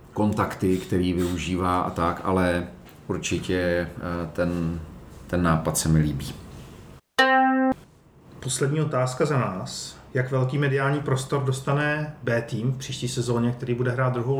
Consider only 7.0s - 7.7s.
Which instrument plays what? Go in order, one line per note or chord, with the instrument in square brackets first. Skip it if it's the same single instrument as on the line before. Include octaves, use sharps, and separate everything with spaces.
[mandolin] C4